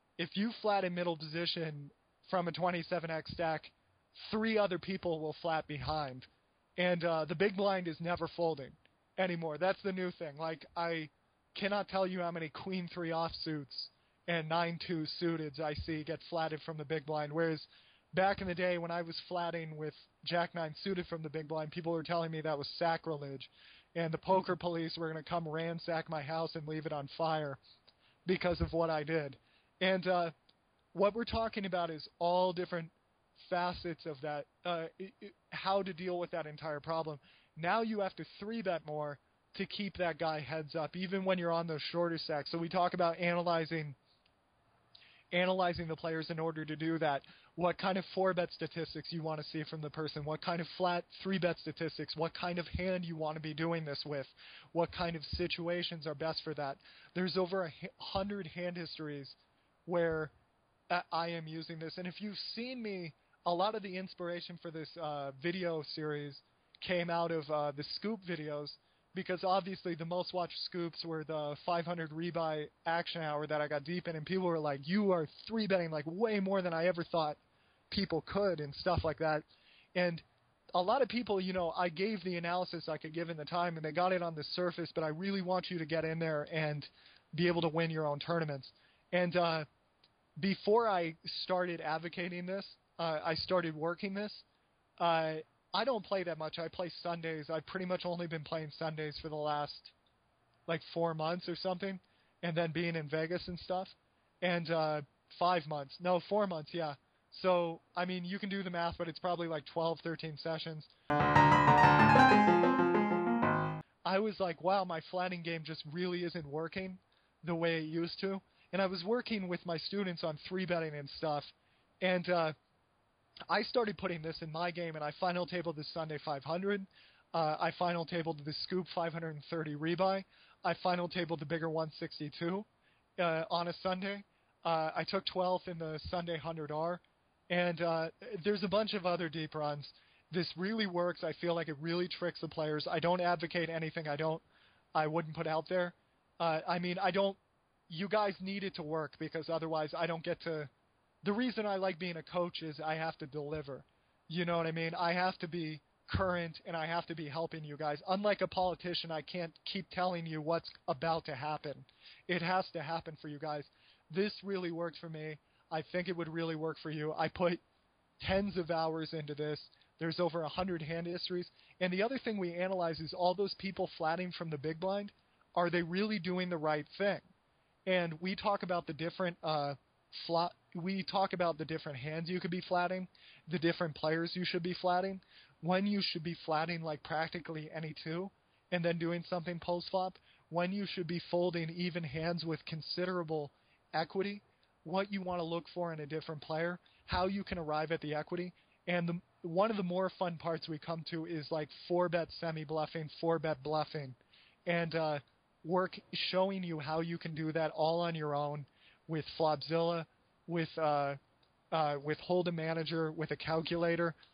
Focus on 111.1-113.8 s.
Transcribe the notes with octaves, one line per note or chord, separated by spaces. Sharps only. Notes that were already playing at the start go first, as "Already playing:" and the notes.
Already playing: D3
D2
D2 A#5
D2 B5
D3 A#5
A#5
D2 A5
A2 A5
G#5
C4 G5
G#3 G#5
F3
C4
F3
G#3
F3
A#3
G#1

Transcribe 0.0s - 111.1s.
if you flat in middle position from a 27x stack, three other people will flat behind, and uh, the big blind is never folding anymore. That's the new thing. Like I cannot tell you how many queen three offsuits and nine two suited I see get flatted from the big blind. Whereas back in the day when I was flatting with jack nine suited from the big blind, people were telling me that was sacrilege, and the poker police were going to come ransack my house and leave it on fire because of what I did. And uh, what we're talking about is all different facets of that, uh, it, it, how to deal with that entire problem. Now you have to three bet more to keep that guy heads up, even when you're on those shorter stacks. So we talk about analyzing analyzing the players in order to do that. What kind of four bet statistics you want to see from the person? What kind of flat three bet statistics? What kind of hand you want to be doing this with? What kind of situations are best for that? There's over a hundred hand histories where I am using this, and if you've seen me, a lot of the inspiration for this uh, video series came out of uh, the scoop videos because obviously the most watched scoops were the 500 rebuy action hour that I got deep in, and people were like, "You are three betting like way more than I ever thought people could," and stuff like that. And a lot of people, you know, I gave the analysis I could give in the time, and they got it on the surface. But I really want you to get in there and be able to win your own tournaments. And uh, before I started advocating this, uh, I started working this. Uh, I don't play that much. I play Sundays. I've pretty much only been playing Sundays for the last like four months or something, and then being in Vegas and stuff, and uh, five months. No, four months. Yeah. So I mean, you can do the math, but it's probably like 12, 13 sessions.